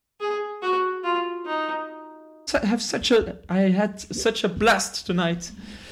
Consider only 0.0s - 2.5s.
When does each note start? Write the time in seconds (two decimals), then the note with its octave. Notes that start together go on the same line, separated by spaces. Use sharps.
0.20 G#4
0.62 F#4
1.04 F4
1.45 D#4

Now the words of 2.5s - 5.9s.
have such a, I had such a blast tonight.